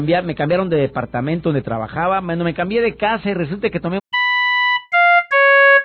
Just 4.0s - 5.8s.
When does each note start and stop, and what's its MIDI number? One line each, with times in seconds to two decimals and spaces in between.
4.13 4.76 83
4.93 5.18 77
5.31 5.76 73